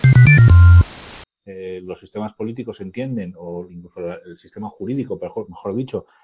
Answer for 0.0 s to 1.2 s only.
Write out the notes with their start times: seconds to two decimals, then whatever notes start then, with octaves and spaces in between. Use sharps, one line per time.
0.04 C3
0.15 B2
0.27 D3
0.38 A#2
0.50 F2